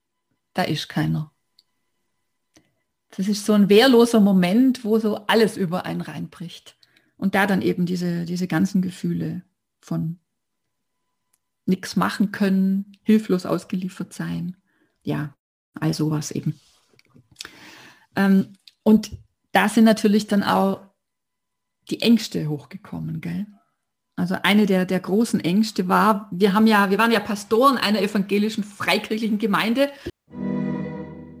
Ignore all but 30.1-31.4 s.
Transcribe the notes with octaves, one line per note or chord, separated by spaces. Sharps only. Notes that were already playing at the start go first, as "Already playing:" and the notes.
E2 D#3 G3 B4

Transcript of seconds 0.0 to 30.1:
da ist keiner. Das ist so ein wehrloser Moment, wo so alles über einen reinbricht. Und da dann eben diese, diese ganzen Gefühle von nichts machen können, hilflos ausgeliefert sein. Ja, all sowas eben. Ähm, und da sind natürlich dann auch die Ängste hochgekommen, gell? Also eine der, der großen Ängste war, wir haben ja, wir waren ja Pastoren einer evangelischen freikirchlichen Gemeinde.